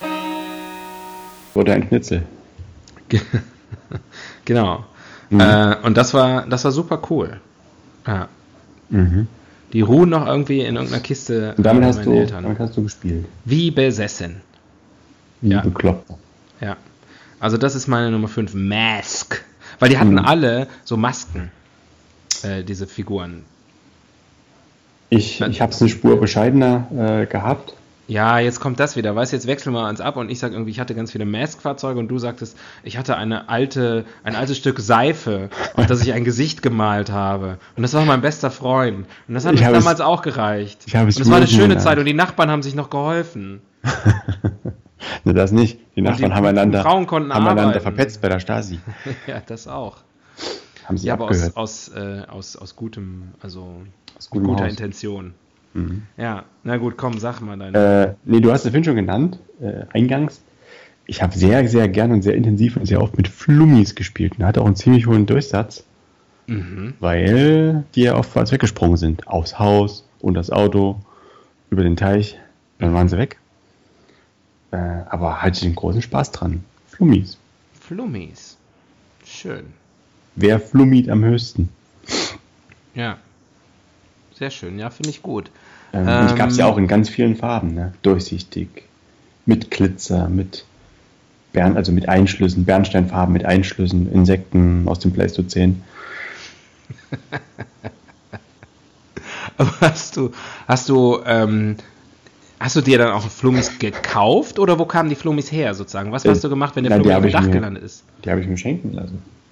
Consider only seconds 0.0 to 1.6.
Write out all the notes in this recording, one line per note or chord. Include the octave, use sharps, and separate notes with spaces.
F#3 D#4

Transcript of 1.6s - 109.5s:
wurde ein Schnitzel. genau. Mhm. Äh, und das war, das war super cool. Ja. Mhm. Die ruhen noch irgendwie in irgendeiner Kiste Und damit bei hast, du, Eltern. damit hast du gespielt. Wie besessen. Wie Ja. bekloppt. Ja. Also das ist meine Nummer 5, Mask. Weil die hatten Mhm. alle so Masken, äh, diese Figuren. Ich, ich habe es eine Spur bescheidener äh, gehabt. Ja, jetzt kommt das wieder. Weißt du, jetzt wechseln wir uns ab und ich sag irgendwie, ich hatte ganz viele Mask-Fahrzeuge und du sagtest, ich hatte eine alte, ein altes Stück Seife, auf das ich ein Gesicht gemalt habe. Und das war mein bester Freund. Und das hat Ich uns habe es- damals auch gereicht. ich und es war eine schöne. Zeit und die Nachbarn haben sich noch geholfen. Ne, das nicht. Die Nachbarn die haben einander, Frauen konnten haben einander verpetzt bei der Stasi. ja, das auch. Haben sie Ja, aber aus, abgehört. aus, äh, aus, aus gutem, also mit guter Haus. Intention. Mhm. Ja, na gut, komm, sag mal deine. Äh, nee, du hast es vorhin schon genannt, äh, eingangs. Ich habe sehr, sehr gern und sehr intensiv und sehr oft mit Flummis gespielt und hatte auch einen ziemlich hohen Durchsatz, mhm. weil die ja oftmals weggesprungen sind. Aufs Haus, und das Auto, über den Teich, dann waren sie weg. Äh, aber hatte ich den großen Spaß dran. Flummis. Flummis. Schön. Wer flummit am höchsten? Ja. Sehr schön, ja, finde ich gut. Ähm, Ähm, die gab es ja auch in ganz vielen Farben, ne? Durchsichtig, mit Glitzer, mit Bern, also mit Einschlüssen, Bernsteinfarben mit Einschlüssen, Insekten aus dem Pleistozän. Aber hast du, hast du, ähm, hast du dir dann auch Flummis gekauft oder wo kamen die Flummis her sozusagen? Was Äh, hast du gemacht, wenn der Flummi auf dem Dach mir- gelandet ist? Die habe ich mir schenken lassen.